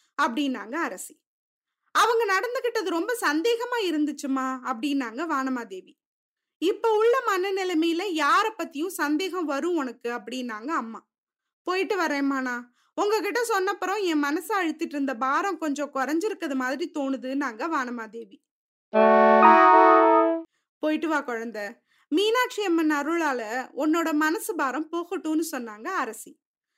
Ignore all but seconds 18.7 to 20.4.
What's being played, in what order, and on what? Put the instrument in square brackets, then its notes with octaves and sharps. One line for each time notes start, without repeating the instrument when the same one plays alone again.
[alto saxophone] A3 [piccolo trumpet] F#4 [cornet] D5
[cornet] E4 [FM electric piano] A#5 D#6
[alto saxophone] E4 [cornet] A4